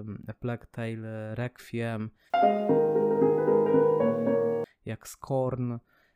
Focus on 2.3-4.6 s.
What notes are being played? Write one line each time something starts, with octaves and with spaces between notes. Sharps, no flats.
F5
G#3 D#5
D#3 A#4
G#3 A#4
A#4
D#3 G#4
B4
G#3 A#4
A#4
D#3 B4
A#2 C#5
A#3 C#5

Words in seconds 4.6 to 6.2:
jak Scorn,